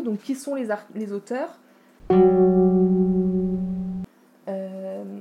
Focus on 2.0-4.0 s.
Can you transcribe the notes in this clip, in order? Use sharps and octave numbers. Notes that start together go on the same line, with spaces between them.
F#3 G3 F#4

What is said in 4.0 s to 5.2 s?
Euh,